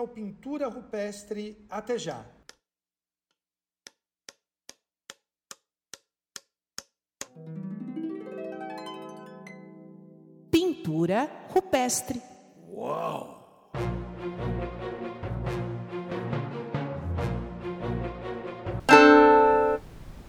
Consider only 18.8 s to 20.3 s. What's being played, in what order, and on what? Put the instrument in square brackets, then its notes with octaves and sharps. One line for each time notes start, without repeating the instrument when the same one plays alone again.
[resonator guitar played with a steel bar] C4 D4 A4